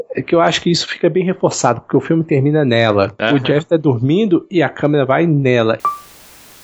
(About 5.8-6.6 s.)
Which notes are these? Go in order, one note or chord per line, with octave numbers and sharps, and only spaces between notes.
D6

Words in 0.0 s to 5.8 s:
é que eu acho que isso fica bem reforçado, porque o filme termina nela. Uhum. O Jeff tá dormindo e a câmera vai nela.